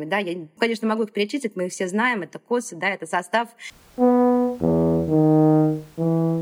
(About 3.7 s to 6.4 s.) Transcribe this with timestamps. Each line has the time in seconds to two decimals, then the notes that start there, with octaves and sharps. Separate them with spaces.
3.98 B3
4.60 E2
5.08 D#3
5.98 E3